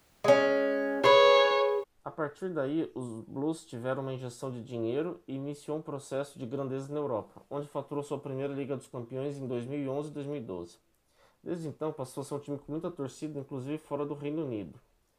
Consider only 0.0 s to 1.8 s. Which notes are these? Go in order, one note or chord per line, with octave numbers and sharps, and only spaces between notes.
G#3 C#4
G#4 B4 C#5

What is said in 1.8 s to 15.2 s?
A partir daí, os Blues tiveram uma injeção de dinheiro e iniciou um processo de grandeza na Europa, onde faturou sua primeira Liga dos Campeões em 2011 e 2012. Desde então, passou a ser um time com muita torcida, inclusive fora do Reino Unido.